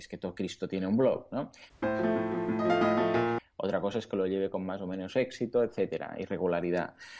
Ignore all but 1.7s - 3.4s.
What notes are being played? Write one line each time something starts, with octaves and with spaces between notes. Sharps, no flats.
A2 C5
F3 A3
A2
F3 A3
A2
D#5
F3 A3 F5
A2 D#5
F3 A3
A#2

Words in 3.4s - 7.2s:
Otra cosa es que lo lleve con más o menos éxito, etcétera, irregularidad.